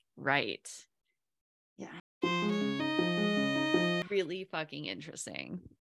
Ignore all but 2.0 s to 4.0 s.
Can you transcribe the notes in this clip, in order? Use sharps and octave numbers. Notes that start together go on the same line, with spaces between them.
F3 C5
G#3
C#5
C#3
D#4 D#5
F3
G#3
C#3
D#4
F3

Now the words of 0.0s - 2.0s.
Right. Yeah.